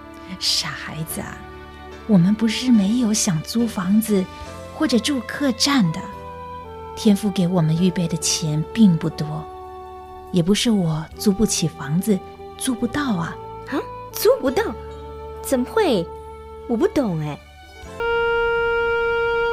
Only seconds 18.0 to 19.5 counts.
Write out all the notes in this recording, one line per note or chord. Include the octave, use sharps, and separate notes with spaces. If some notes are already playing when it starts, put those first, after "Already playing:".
Already playing: A#4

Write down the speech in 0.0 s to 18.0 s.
傻孩子啊，我们不是没有想租房子或者住客栈的。天父给我们预备的钱并不多，也不是我租不起房子，租不到啊。租不到，怎么会？我不懂哎。